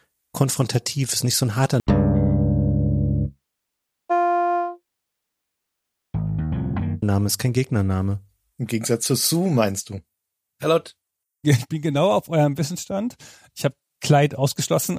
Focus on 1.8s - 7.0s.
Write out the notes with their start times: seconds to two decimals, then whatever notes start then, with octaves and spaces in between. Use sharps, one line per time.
1.88 C#2 G2
4.11 F4
6.14 G#1
6.38 D#2
6.52 D1 C2 F2 F3
6.79 F#2 D#3 A#3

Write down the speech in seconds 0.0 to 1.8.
konfrontativ, ist nicht so ein harter